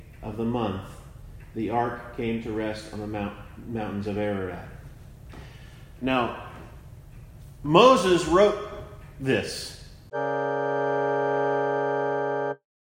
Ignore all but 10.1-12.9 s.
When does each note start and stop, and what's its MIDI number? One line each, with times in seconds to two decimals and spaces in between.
10.14 12.51 49
10.14 12.51 68
10.14 12.51 70
10.14 12.51 74
10.14 12.51 91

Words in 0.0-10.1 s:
of the month, the ark came to rest on the mount, mountains of Ararat. Now, Moses wrote this.